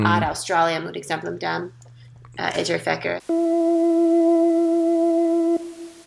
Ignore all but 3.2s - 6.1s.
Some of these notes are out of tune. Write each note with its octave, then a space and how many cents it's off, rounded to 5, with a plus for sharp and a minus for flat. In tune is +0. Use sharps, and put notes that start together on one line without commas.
E4 +25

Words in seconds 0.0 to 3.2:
ad Australiam ut exemplum dam uh, iter fecere.